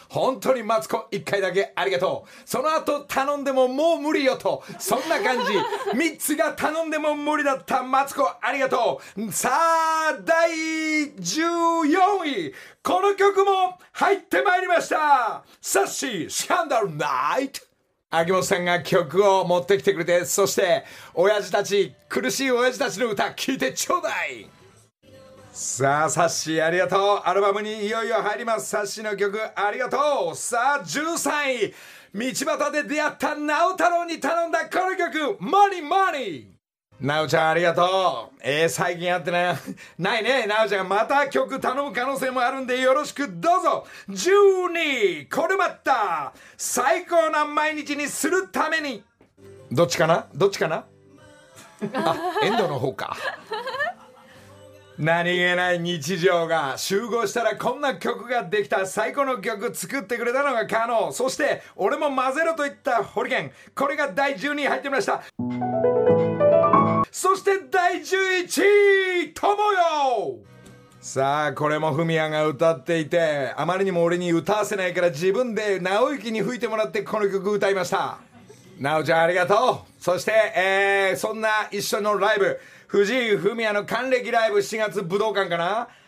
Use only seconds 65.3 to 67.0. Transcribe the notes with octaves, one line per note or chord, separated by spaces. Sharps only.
B2
F#5
E5
B4
A4
A2 E3 B4
D5
E5
D6
A2 E3 C#6